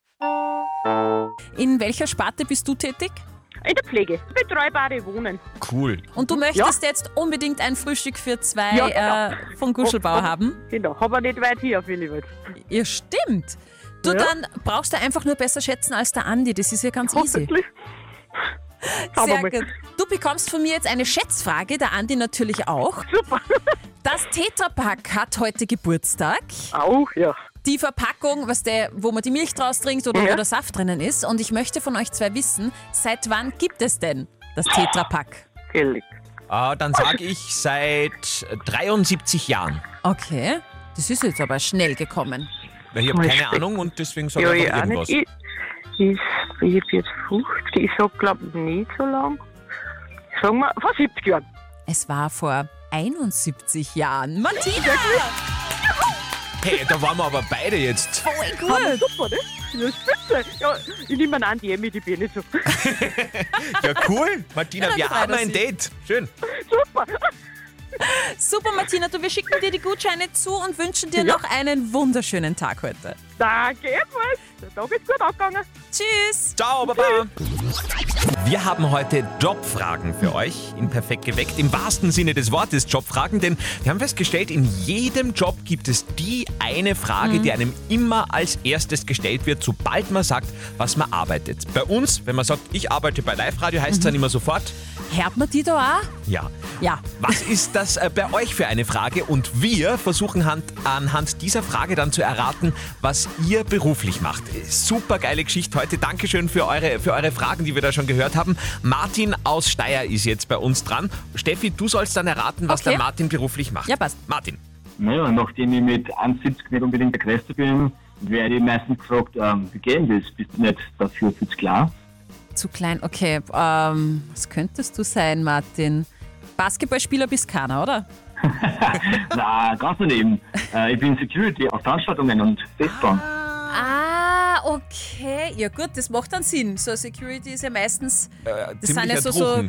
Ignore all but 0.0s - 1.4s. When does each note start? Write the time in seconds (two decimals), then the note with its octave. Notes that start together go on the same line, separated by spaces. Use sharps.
0.22 D4 G5 A#5
0.85 A2 A4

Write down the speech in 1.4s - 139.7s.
In welcher Sparte bist du tätig? In der Pflege, betreubare Wohnen. Cool. Und du möchtest jetzt unbedingt ein Frühstück für zwei Ja, genau. äh, von Guschelbauer Oh, oh, haben? Genau, aber nicht weit hier auf Willibald. Ja, stimmt. Du, Ja. dann brauchst du einfach nur besser schätzen als der Andi. Das ist ja ganz easy. Sehr gut. Du bekommst von mir jetzt eine Schätzfrage, der Andi natürlich auch. Super. Das Tetrapack hat heute Geburtstag. Auch, ja. Die Verpackung, was der, wo man die Milch draus trinkt oder Ja. wo der Saft drinnen ist. Und ich möchte von euch zwei wissen, seit wann gibt es denn das Tetrapack? Gellig. Ah, dann sage ich seit 73 Jahren. Okay, das ist jetzt aber schnell gekommen. Weil ich habe keine Ahnung und deswegen sage Ja, ich ich einfach auch irgendwas. nicht. Ich, ich, ich hab jetzt 50, ich sag glaub nicht so lang. Sagen wir, vor 70 Jahren. Es war vor 71 Jahren. Martina! Hey, da waren wir aber beide jetzt. Voll Aber super, ne? Das ist spitze. Ja, ich nehme an, die Emmy, die bin nicht so. Ja, cool. Martina, Ja, wir haben ein. Date. Schön. Super. Super, Martina, du, wir schicken dir die Gutscheine zu und wünschen dir Ja. noch einen wunderschönen Tag heute. Danke, ebenfalls. Der Tag ist gut aufgegangen. Tschüss! Ciao, Baba. Wir haben heute Jobfragen für euch in Perfekt geweckt, im wahrsten Sinne des Wortes Jobfragen, denn wir haben festgestellt, in jedem Job gibt es die eine Frage, die einem immer als erstes gestellt wird, sobald man sagt, was man arbeitet. Bei uns, wenn man sagt, ich arbeite bei Live Radio, heißt es dann immer sofort, Hört man die da auch? ja. Ja. Was ist das äh, bei euch für eine Frage? Und wir versuchen hand, anhand dieser Frage dann zu erraten, was ihr beruflich macht. Super geile Geschichte heute. Dankeschön für eure, für eure Fragen, die wir da schon gehört haben. Martin aus Steyr ist jetzt bei uns dran. Steffi, du sollst dann erraten, was Okay. der Martin beruflich macht. Ja, passt. Martin. Naja, nachdem ich mit 1,70 nicht unbedingt der Größte bin, werde ich meistens gefragt, ähm, wie geht denn das? Bist du nicht dafür viel zu klar? Zu klein, okay. Ähm, was könntest du sein, Martin? Basketballspieler bist keiner, oder? Na, ganz daneben. Äh, ich bin Security auf Veranstaltungen und Festbahn. Ah, okay. Ja gut, das macht dann Sinn. So Security ist ja meistens, Äh, das sind ja so, so